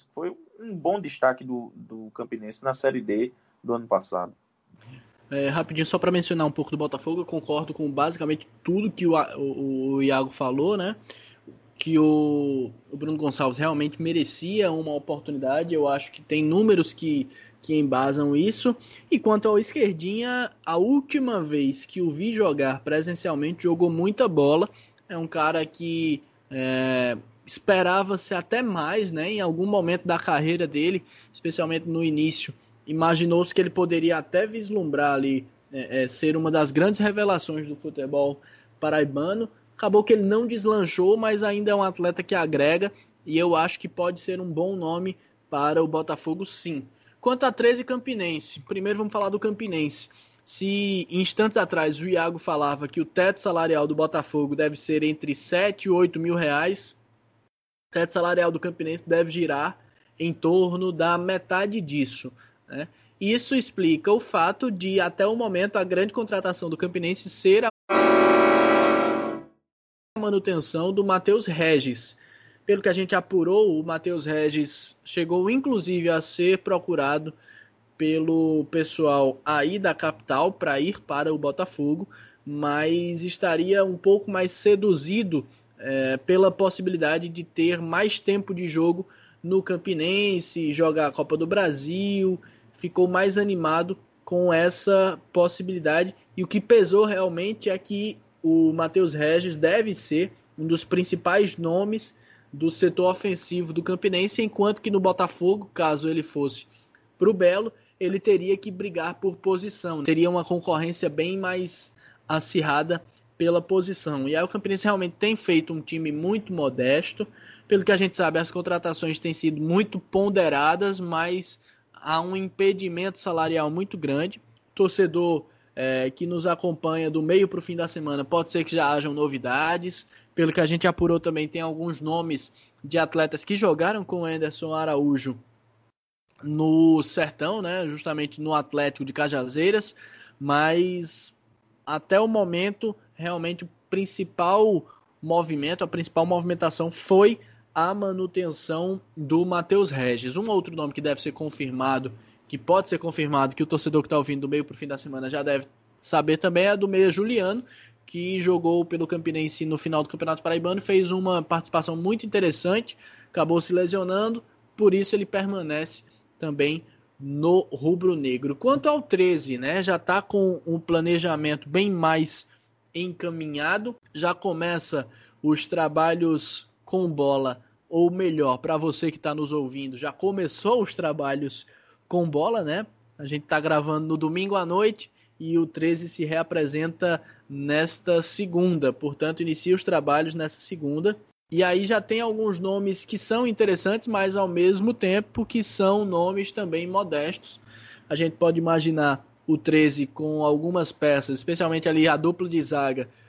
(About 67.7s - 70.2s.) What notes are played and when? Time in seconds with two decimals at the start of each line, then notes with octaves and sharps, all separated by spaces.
67.91 D2 A#2 G3 C#4 E4 F#4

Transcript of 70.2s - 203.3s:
manutenção do Matheus Regis. Pelo que a gente apurou, o Matheus Regis chegou inclusive a ser procurado pelo pessoal aí da capital para ir para o Botafogo, mas estaria um pouco mais seduzido é, pela possibilidade de ter mais tempo de jogo no Campinense, jogar a Copa do Brasil, ficou mais animado com essa possibilidade. E o que pesou realmente é que o Matheus Regis deve ser um dos principais nomes do setor ofensivo do Campinense, enquanto que no Botafogo, caso ele fosse para o Belo, ele teria que brigar por posição. Teria uma concorrência bem mais acirrada pela posição. E aí o Campinense realmente tem feito um time muito modesto. Pelo que a gente sabe, as contratações têm sido muito ponderadas, mas há um impedimento salarial muito grande. torcedor é, que nos acompanha do meio para o fim da semana pode ser que já hajam novidades. Pelo que a gente apurou também, tem alguns nomes de atletas que jogaram com o Anderson Araújo no Sertão, né, justamente no Atlético de Cajazeiras, mas até o momento, realmente o principal movimento, a principal movimentação foi a manutenção do Matheus Regis. Um outro nome que deve ser confirmado, que pode ser confirmado, que o torcedor que está ouvindo do meio para o fim da semana já deve saber também, é do meia Juliano, que jogou pelo Campinense no final do Campeonato Paraibano, fez uma participação muito interessante, acabou se lesionando, por isso ele permanece também no rubro-negro. Quanto ao 13, né, já está com um planejamento bem mais encaminhado, já começa os trabalhos com bola, ou melhor, para você que está nos ouvindo, já começou os trabalhos com bola, né? A gente está gravando no domingo à noite e o 13 se reapresenta nesta segunda, portanto, inicia os trabalhos nessa segunda. E aí já tem alguns nomes que são interessantes, mas ao mesmo tempo que são nomes também modestos. A gente pode imaginar o 13 com algumas peças, especialmente ali a dupla de zaga